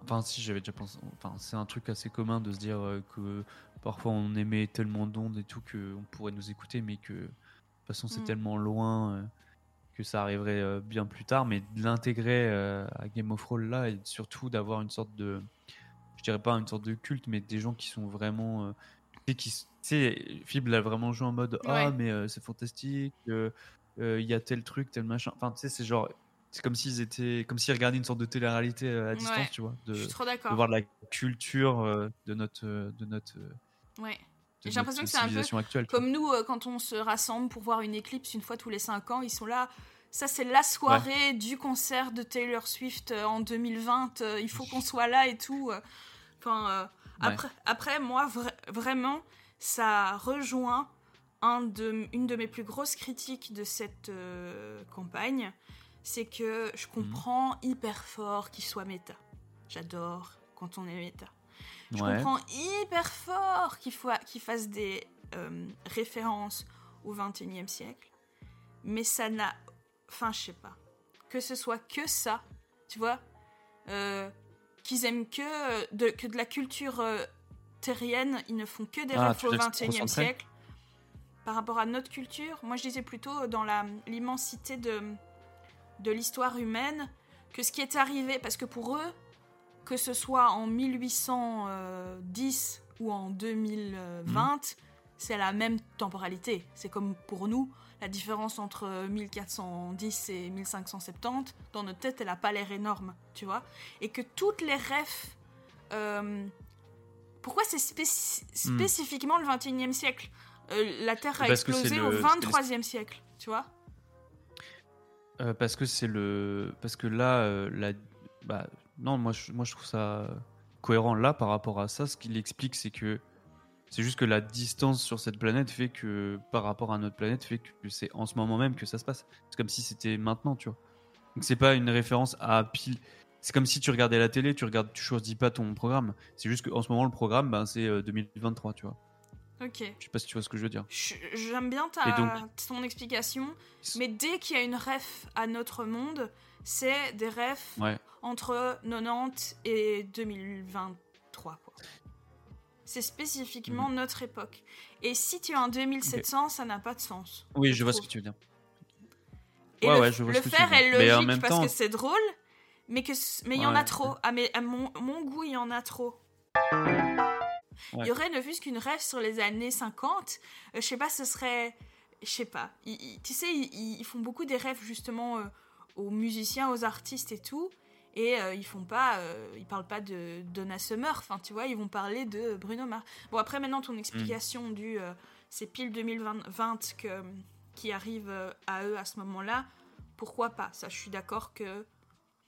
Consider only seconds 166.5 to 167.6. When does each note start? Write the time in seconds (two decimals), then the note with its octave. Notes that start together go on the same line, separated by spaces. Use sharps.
166.55 C5 E5 G#5 A5 D6 A6
166.72 D#3 D6 E6
166.85 C2 C#3 F3 D4 B6 D7
166.98 C4 E4 G#5
167.17 A#4 F#5 G5 B5 D6 E6
167.41 F5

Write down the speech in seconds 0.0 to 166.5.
Enfin, si, j'avais déjà pensé. Enfin, c'est un truc assez commun de se dire euh, que parfois on émet tellement d'ondes et tout qu'on pourrait nous écouter, mais que de toute façon c'est Mm. tellement loin euh, que ça arriverait euh, bien plus tard. Mais de l'intégrer à Game of Thrones là et surtout d'avoir une sorte de. Je dirais pas une sorte de culte, mais des gens qui sont vraiment. tu sais, qui. s- Tu sais, Fib l'a vraiment joué en mode Ah, Ouais. mais c'est fantastique, euh, il y a tel truc, tel machin. Enfin, tu sais, c'est genre. C'est comme s'ils étaient, comme s'ils regardaient une sorte de télé-réalité euh, à distance, Ouais. tu vois, de, je suis trop de d'accord. voir la culture euh, de notre, euh, de notre, Ouais. de J'ai l'impression que c'est un peu actuelle. Comme nous, quand on se rassemble pour voir une éclipse une fois tous les 5 ans, ils sont là. Ça, c'est la soirée du concert de Taylor Swift en 2020. euh, il faut qu'on soit là et tout. Enfin, euh, Ouais. après, après, moi, vra- vraiment, ça rejoint un de, une de mes plus grosses critiques de cette euh, campagne. C'est que je comprends hyper fort qu'il soit méta. J'adore quand on est méta. Je Ouais. comprends hyper fort qu'il qu'il fasse des euh, références au 21e siècle, mais ça n'a. Enfin, je sais pas. Que ce soit que ça, tu vois, euh, qu'ils aiment que de, que de la culture euh, terrienne, ils ne font que des Ah, refs tu au veux dire que c'est 21e concentré siècle. Par rapport à notre culture, moi je disais plutôt dans l'immensité de, de l'histoire humaine que ce qui est arrivé, parce que pour eux, que ce soit en 1810 ou en 2020, c'est la même temporalité. C'est comme pour nous, la différence entre 1410 et 1570, dans notre tête, elle n'a pas l'air énorme, tu vois. Et que toutes les refs... euh, pourquoi c'est spéci- spécifiquement le 21e siècle? Euh, La Terre a Parce explosé au le- 23e siècle, tu vois Euh, parce que c'est le, parce que là, euh, la... bah, non, moi, je, moi, je trouve ça, cohérent là par rapport à ça. Ce qu'il explique, c'est que c'est juste que la distance sur cette planète fait que, par rapport à notre planète, fait que c'est en ce moment même que ça se passe. C'est comme si c'était maintenant, tu vois. Donc c'est pas une référence à pile. C'est comme si tu regardais la télé, tu regardes, tu choisis pas ton programme. C'est juste qu'en ce moment le programme, ben, c'est euh, 2023, tu vois. Ok. Je sais pas si tu vois ce que je veux dire. J'aime bien ta, donc- ton explication, mais dès qu'il y a une ref à notre monde, c'est des refs Ouais. entre 90 et 2023. quoi. C'est Mhm. spécifiquement notre époque. Et si tu es en 2700, ça n'a pas de sens. Oui, je vois ce que tu veux dire. Et Ouais, le, ouais, je vois le ce que tu faire est dire. Mais en logique même parce temps- que c'est drôle, mais que c- mais il y en a trop. Ah mais à mon, mon goût, il y en a trop.